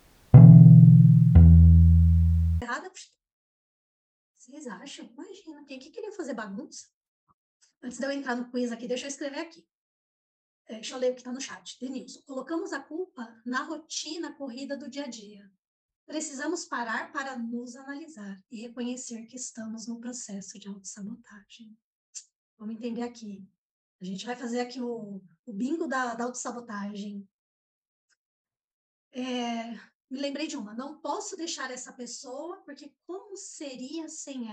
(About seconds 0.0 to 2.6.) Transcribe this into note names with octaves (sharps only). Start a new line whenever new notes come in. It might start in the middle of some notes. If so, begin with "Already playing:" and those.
B2 D3 E3
E2